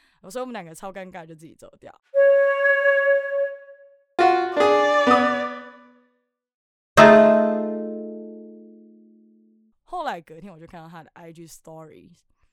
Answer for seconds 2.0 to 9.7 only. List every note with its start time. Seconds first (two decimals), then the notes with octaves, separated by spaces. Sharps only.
2.13 C#5
4.19 F4 F#4
4.57 D4 G#4 D5
5.07 B3 D#6
6.97 A3 D#4 F4 G#4 A4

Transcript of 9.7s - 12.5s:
后来隔天我就看到他的 IG story，